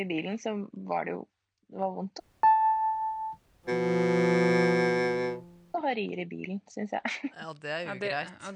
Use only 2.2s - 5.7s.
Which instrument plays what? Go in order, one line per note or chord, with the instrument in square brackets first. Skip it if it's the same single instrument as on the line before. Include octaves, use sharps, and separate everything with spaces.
[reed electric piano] A5
[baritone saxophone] B2 [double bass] F3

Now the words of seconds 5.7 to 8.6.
å ha rier i bilen, syns jeg. Ja, det er Ja, det, ugreit. og